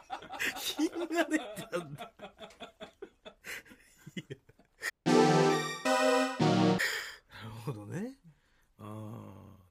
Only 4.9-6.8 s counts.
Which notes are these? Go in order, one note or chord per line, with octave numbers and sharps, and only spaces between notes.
D#3 F3 B3 G4 A4
D6 A#6
C4 B4 D#5 E7
A#2 D#3 F#3 A#3